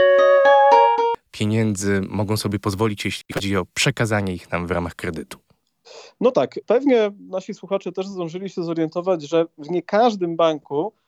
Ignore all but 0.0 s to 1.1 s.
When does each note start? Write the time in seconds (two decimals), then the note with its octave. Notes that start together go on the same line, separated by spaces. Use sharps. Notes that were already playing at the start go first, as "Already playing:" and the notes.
Already playing: F#4 C#5
0.18 D#5
0.45 G#5
0.72 A#4
0.98 A#4